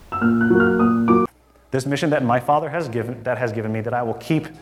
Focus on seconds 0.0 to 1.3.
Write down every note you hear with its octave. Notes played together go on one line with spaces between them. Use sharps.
E6
A#2 F6
F#6
F#3 A#3
F6
A#2 D#6
F#3 A#3 D6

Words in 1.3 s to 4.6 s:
This mission that my Father has given, that has given me, that I will keep